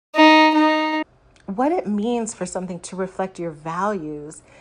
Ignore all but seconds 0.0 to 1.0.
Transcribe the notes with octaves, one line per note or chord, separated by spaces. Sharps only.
D#4
D#4